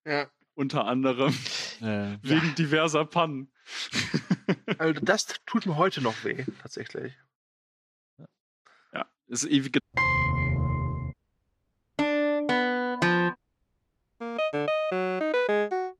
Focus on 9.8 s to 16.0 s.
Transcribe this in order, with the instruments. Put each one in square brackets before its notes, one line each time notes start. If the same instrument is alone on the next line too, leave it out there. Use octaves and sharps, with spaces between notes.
[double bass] F1 D#2 [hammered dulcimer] C6
[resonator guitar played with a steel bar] D4
B3
F3
[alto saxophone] A#3
D#5
D3
D#5
F#3
D#4
B4
G#3
F#4